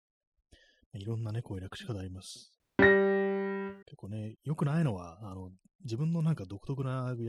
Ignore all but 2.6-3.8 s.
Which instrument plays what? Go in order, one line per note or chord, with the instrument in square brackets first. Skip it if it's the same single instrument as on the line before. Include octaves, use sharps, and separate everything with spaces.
[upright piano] G3 A#6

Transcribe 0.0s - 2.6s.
いろんなね、こういう略し方あります。